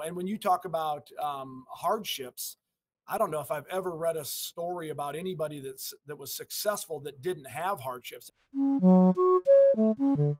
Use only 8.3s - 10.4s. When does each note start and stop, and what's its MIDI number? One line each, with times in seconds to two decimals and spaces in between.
8.54 8.80 61
8.81 9.10 54
9.16 9.37 66
9.46 9.74 73
9.76 9.91 57
9.98 10.15 61
10.17 10.31 50